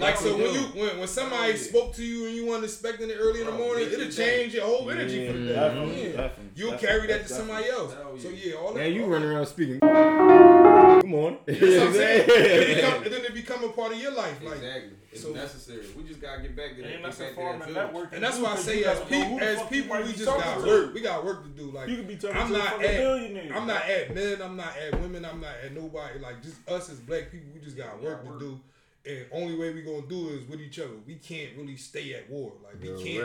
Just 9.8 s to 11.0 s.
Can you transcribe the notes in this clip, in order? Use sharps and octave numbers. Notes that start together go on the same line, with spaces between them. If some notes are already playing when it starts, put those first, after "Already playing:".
D#4
F#4
F4
G#4
F#4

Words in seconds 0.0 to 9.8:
Like so when you when, when somebody Oh, yeah. spoke to you and you weren't expecting it early in the morning, it'll change your whole energy for the day. Definitely, Yeah. definitely, You'll definitely, carry that to somebody else. Hell yeah. So yeah, all that. man, you all running around speaking.